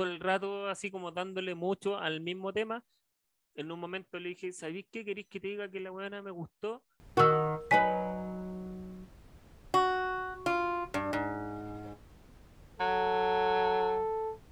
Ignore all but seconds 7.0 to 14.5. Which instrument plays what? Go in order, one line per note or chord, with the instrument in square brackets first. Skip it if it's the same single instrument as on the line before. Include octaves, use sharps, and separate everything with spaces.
[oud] D#3 F#4 [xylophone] A#4 E6
[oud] F#3 D#4 B4 [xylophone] G#5 B6
[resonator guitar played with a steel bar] F#4
F4
G2
G#2
[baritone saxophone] F#3 [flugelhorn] A4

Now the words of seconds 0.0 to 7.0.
el rato así como dándole mucho al mismo tema, en un momento le dije, ¿sabéis qué queréis que te diga que la buena me gustó?